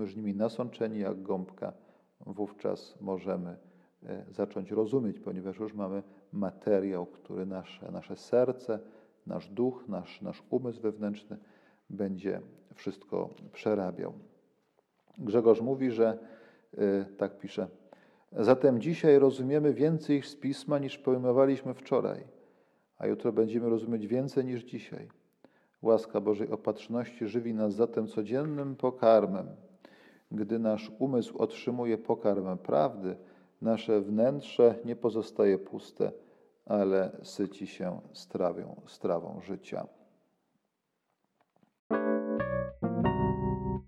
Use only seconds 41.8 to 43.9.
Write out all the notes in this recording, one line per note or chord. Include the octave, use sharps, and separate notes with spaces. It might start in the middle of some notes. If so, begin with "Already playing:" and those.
A3 D4 G4 B4 C#5
B1 C#5 D5
A2 F3 A#3
G#1 C#2 C3 G3 F#4 A#5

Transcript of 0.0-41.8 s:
już nimi nasączeni jak gąbka, wówczas możemy e, zacząć rozumieć, ponieważ już mamy materiał, który nasze, nasze serce, nasz duch, nasz, nasz umysł wewnętrzny będzie wszystko przerabiał. Grzegorz mówi, że e, tak pisze, Zatem dzisiaj rozumiemy więcej z Pisma niż pojmowaliśmy wczoraj, a jutro będziemy rozumieć więcej niż dzisiaj. Łaska Bożej opatrzności żywi nas zatem codziennym pokarmem. Gdy nasz umysł otrzymuje pokarm prawdy, nasze wnętrze nie pozostaje puste, ale syci się strawią, strawą życia.